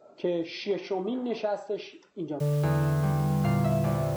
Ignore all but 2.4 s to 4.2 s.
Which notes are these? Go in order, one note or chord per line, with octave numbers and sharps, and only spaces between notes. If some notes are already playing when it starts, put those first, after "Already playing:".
Already playing: D3 D5
E2
G3
A#2 F5
E5
C2 D5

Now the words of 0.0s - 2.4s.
که ششمین نشستش اینجا.